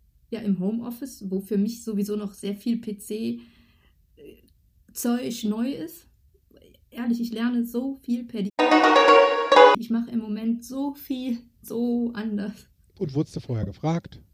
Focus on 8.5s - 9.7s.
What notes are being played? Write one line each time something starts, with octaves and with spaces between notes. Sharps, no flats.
B3 D#4
D#4 F#4
F#4 A#4
A#4 C#5
A#4 C#5
C#5
G#4 B4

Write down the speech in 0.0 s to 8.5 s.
ja im Homeoffice, wo für mich sowieso noch sehr viel PC-Zeug neu ist. Ehrlich, ich lerne so viel, Paddy.